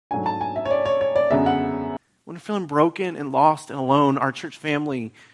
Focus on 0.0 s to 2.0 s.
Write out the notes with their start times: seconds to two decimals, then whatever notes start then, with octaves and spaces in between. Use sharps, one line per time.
0.11 G#2 F#3 A3 D4 G#5
0.26 A5
0.41 G#5
0.56 E5
0.65 C#5
0.71 D5
0.85 C#5
1.01 C#5
1.16 D5
1.30 F#2 D3 G#3 B3 E5
1.46 F#5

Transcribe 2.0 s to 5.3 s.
When we're feeling broken and lost and alone, our church family